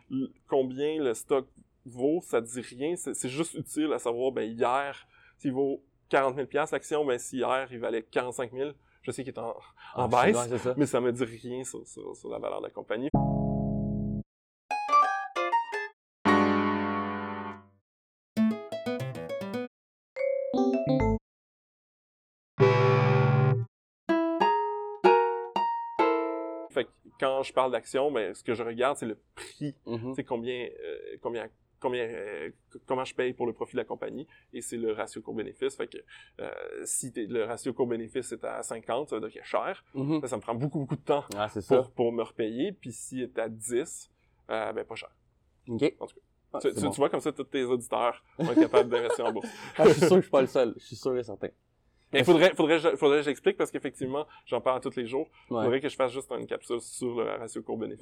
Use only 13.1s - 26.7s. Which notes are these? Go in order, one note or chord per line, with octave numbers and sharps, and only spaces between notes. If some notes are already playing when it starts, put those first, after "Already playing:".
G#1 C#3 E3 G#3
G#5
D4 D6
G5 G#5
F4 C5 D5
A#5
G#4 A5
G2 G#3 D4 F#4 C#6 A#6
A3
G#4
E5
B3
C3
E2
C#5
G3
B3
C5 C#5
B3 C4 G4
E5
D3 C4
G#1 A3 A4
A#2 C#3 G3 B4
E4
G#4 A#5
F#4 A#4 G#5 A#5
A#5
E4 A4 A#4 C5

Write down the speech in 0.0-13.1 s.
L- Combien le stock vaut, ça dit rien. C'est, juste utile à savoir, ben hier, s'il vaut 40 000 pièces l'action, ben si hier il valait 45 000, je sais qu'il est en, en Ah, baisse. ça. mais ça me dit rien sur, sur, sur la valeur de la compagnie.